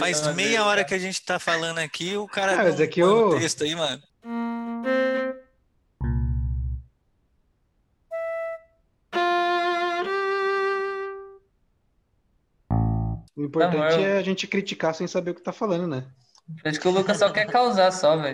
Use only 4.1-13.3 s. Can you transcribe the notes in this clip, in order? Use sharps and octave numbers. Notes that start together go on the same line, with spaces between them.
A#3
C4
C2 A#2
E5
F4
G4
A1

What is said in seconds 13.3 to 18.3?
O importante Não, eu- é a gente criticar sem saber o que tá falando, né? Acho que o Lucas só quer causar só, velho.